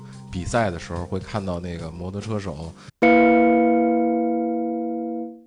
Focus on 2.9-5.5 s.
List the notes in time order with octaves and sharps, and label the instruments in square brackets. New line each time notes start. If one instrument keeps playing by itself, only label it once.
[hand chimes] A#3 E4 B4 F5 C#7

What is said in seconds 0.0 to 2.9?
比赛的时候会看到那个摩托车手